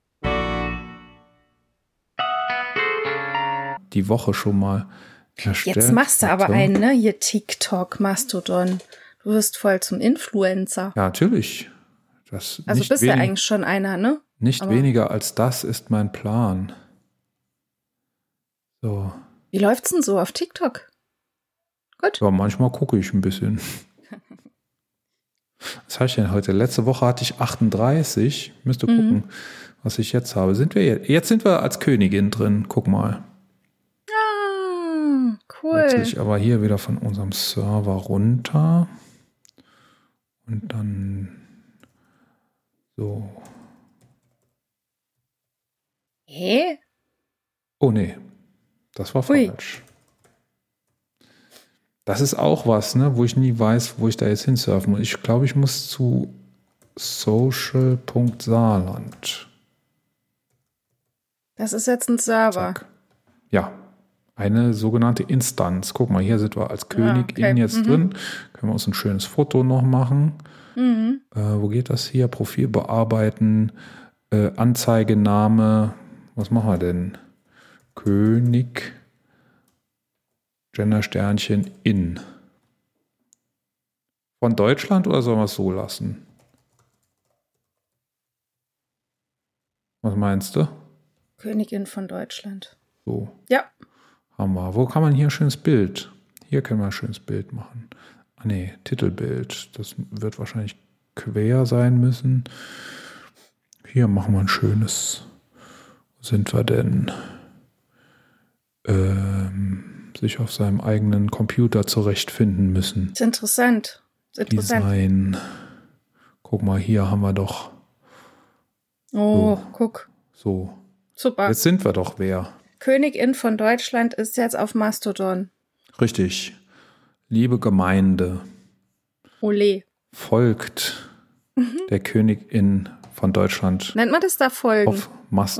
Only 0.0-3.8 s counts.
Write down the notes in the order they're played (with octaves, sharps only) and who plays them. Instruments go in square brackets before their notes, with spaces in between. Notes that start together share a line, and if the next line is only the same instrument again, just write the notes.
[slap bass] A#1 A#2 [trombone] D3 [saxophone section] E4 A4 D5 [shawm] F#4
[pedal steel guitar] E5 F#5 D#6
[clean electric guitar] B3
[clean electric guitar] F#4 C5 [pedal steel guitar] G#4 A4
[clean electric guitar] C#3 C#4 D4
[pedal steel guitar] A#5